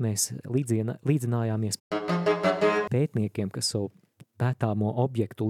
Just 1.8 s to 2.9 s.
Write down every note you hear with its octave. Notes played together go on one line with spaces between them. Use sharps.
G#2
F2 F3
G#2 G#3
F#2 F#3
G#2 G#3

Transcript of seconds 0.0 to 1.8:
mēs līdzina, līdzinājāmies